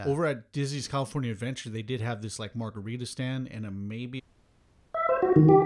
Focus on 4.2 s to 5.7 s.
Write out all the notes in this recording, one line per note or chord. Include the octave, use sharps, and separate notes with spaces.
E5
C5
F#4
D#3
G4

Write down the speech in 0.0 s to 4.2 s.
Over at Disney's California Adventure, they did have this like margarita stand and a maybe